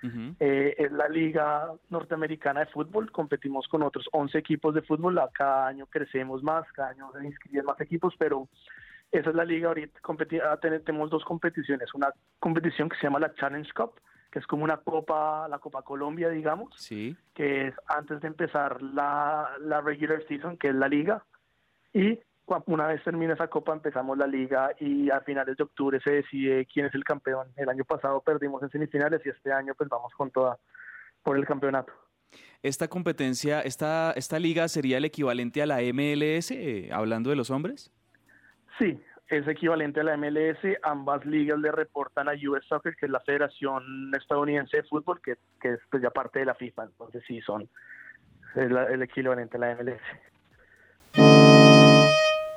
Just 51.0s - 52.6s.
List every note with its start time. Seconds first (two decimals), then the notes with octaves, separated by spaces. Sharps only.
51.17 A1 D3 D#5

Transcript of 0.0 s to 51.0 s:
Eh, es la liga norteamericana de fútbol, competimos con otros 11 equipos de fútbol, cada año crecemos más, cada año se inscriben más equipos, pero esa es la liga ahorita, ah, ten- tenemos dos competiciones, una competición que se llama la Challenge Cup, que es como una copa, la Copa Colombia, digamos, Sí. que es antes de empezar la, la regular season, que es la liga, y una vez termina esa copa empezamos la liga y a finales de octubre se decide quién es el campeón. El año pasado perdimos en semifinales y este año pues vamos con toda por el campeonato. ¿Esta competencia, esta, esta liga sería el equivalente a la MLS, eh, hablando de los hombres? Sí, es equivalente a la MLS, ambas ligas le reportan a US Soccer, que es la Federación Estadounidense de Fútbol, que, que es pues, ya parte de la FIFA, entonces sí son es la- el equivalente a la MLS.